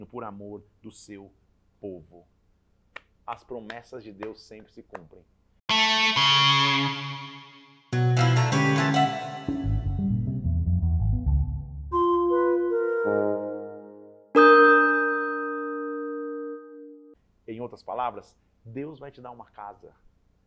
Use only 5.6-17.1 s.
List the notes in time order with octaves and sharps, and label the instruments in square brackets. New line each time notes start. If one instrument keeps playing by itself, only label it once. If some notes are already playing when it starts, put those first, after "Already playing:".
[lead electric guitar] A3
C#3
[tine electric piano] B2 [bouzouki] F#3
[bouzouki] E3 F3 E4
D3 A3 A#5
[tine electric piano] D3 G#3 C#4 [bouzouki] G4 B4 C#5
[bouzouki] A#2 E3 A5
E5 F#5
[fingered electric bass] C#4
G#1
F#1
G3
A#2
C3
E2
F2
E2
G#1
B3
C#2
[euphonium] F4 [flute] C6
[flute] B4
A#4
[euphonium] G#2
[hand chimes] D4 A#4 D#6 G6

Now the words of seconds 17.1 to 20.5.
Em outras palavras, Deus vai te dar uma casa.